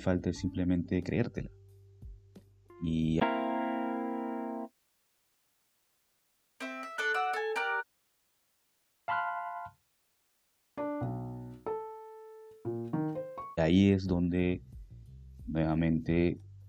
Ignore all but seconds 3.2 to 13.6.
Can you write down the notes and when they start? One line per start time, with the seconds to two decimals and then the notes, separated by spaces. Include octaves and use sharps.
3.21 A#3 C4 E4 A#4
6.60 C4 E5
6.83 E5
6.98 D4 A4 F#6
7.14 F#4 D5 F#5 E6
7.33 A4 G#5
7.56 G4 A#4 D5 F#6
9.08 F5 A5 B5 C6 F6 F#6
10.77 D4
11.01 B1
11.66 A4
12.65 A#2
12.93 D#3
13.15 C5
13.38 C#6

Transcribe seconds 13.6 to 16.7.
ahí es donde nuevamente